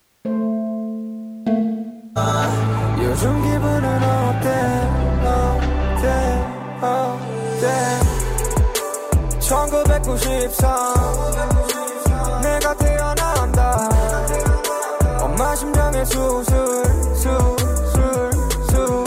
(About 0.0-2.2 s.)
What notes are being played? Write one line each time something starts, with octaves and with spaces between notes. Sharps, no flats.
A3 C5
A3 A#3